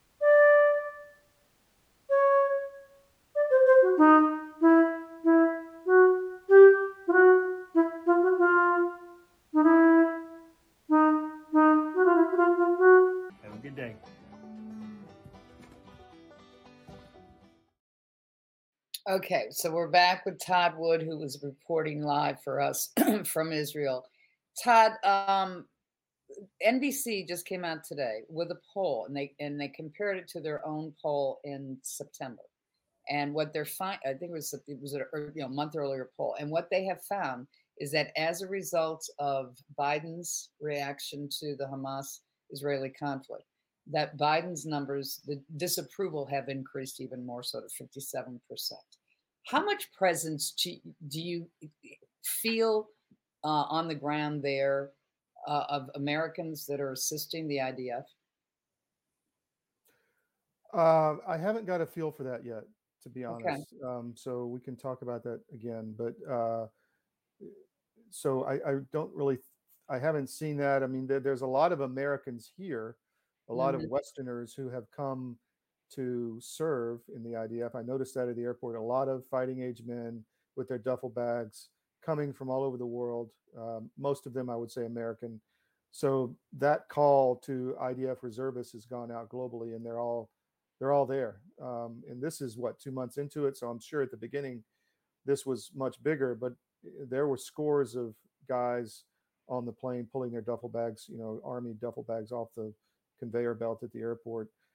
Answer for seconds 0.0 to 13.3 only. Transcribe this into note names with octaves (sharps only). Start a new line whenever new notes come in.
D5
C#5
D5
C5
C5
F#4
D#4
E4
E4
F#4
G4
F4
F#4
E4
F4
F#4
F4
D#4
E4
D#4
D#4
F#4
F4
E4
F#4
F4
F4
F#4